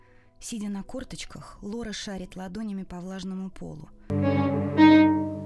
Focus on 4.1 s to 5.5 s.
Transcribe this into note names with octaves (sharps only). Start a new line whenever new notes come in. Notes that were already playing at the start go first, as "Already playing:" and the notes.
Already playing: G2 D3
C#4
D#4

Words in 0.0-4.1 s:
Сидя на корточках, Лора шарит ладонями по влажному полу,